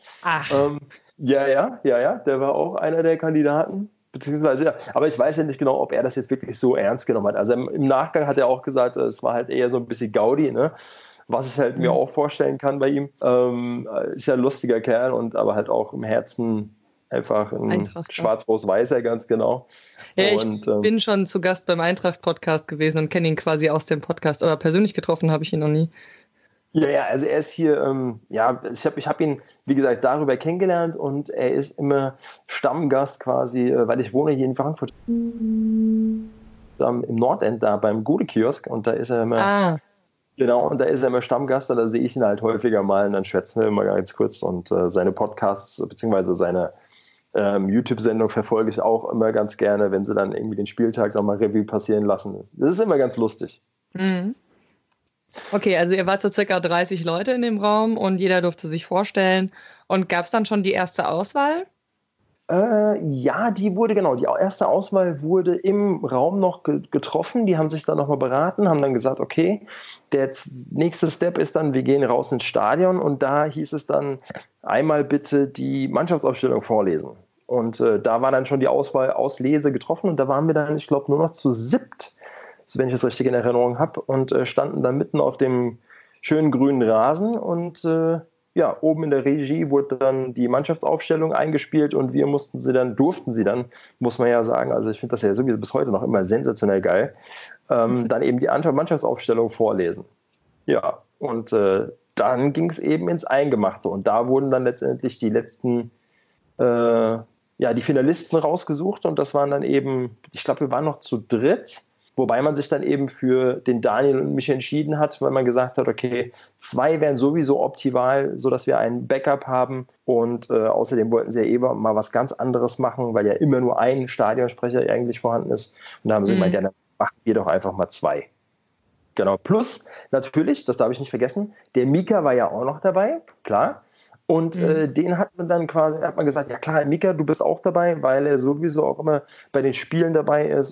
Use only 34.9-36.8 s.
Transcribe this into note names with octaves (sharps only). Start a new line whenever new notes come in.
A#3
A3